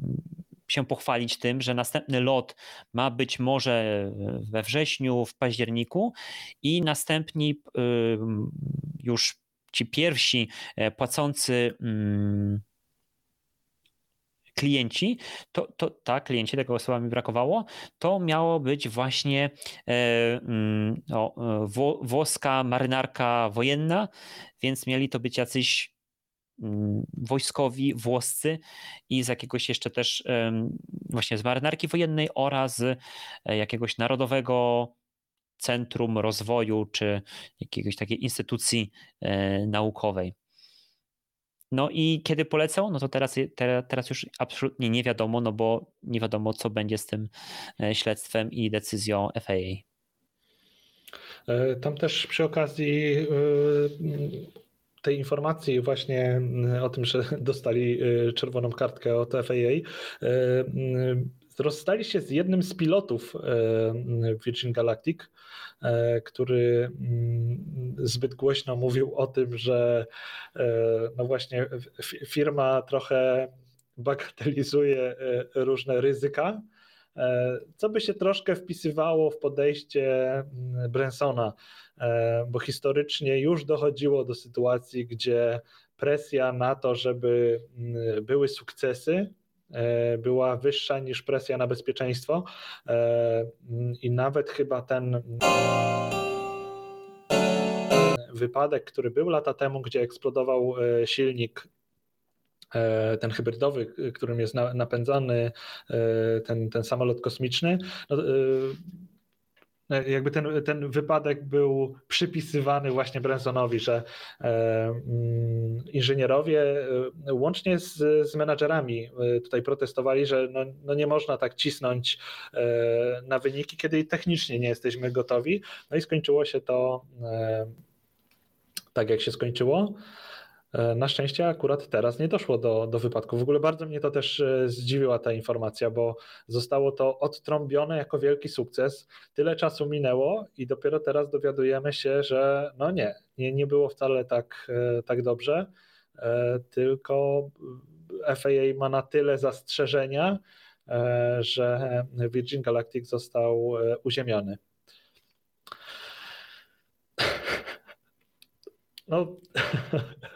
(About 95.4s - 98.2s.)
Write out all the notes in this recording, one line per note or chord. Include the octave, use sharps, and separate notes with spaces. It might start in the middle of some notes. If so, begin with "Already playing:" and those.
A#2 F3 C#4 D#4 F4 G4
G4
D3 F#3 A3 C#4
C#3 E3 C4 D#4 E4